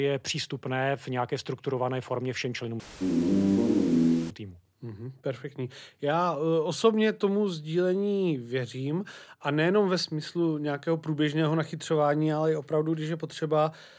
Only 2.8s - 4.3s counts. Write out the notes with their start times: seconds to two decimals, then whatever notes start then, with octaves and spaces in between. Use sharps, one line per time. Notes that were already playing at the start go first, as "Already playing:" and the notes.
3.00 F#2
3.10 E2
3.19 F2
3.28 G2
3.57 A#2
3.67 G#2
3.76 F#2
3.85 E2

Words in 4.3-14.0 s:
týmu. Mm-hmm, perfektní. Já uh, osobně tomu sdílení věřím a nejenom ve smyslu nějakého průběžného nachytřování, ale i opravdu, když je potřeba